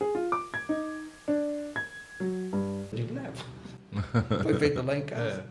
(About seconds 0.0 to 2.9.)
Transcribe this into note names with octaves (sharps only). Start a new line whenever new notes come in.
G#4
F4
D6
G#6
D#4
D4
G#6
F#3
G2